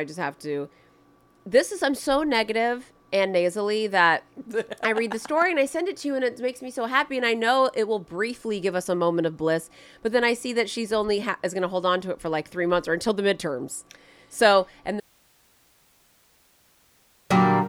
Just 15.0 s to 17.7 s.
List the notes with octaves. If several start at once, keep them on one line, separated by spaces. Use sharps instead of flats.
A#2 D3 F#3 G3 A#3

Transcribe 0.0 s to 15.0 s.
just have to. This is I'm so negative and nasally that I read the story and I send it to you and it makes me so happy and I know it will briefly give us a moment of bliss, but then I see that she's only ha- is going to hold on to it for like 3 months or until the midterms. So, and